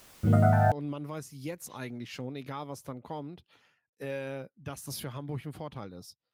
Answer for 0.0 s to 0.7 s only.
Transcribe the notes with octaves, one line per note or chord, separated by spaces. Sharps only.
G#2 D#3 F#3 A#3
D#5 F5
E5 F#5
G5 A5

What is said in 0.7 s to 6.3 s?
Und man weiß jetzt eigentlich schon, egal was dann kommt, äh, dass das für Hamburg ein Vorteil ist.